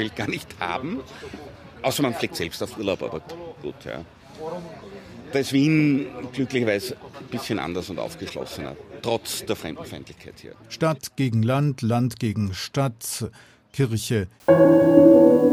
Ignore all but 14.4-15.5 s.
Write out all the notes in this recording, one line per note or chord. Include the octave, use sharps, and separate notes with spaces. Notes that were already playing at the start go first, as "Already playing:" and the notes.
E3 C#5
D4
E3
D4
B3
B3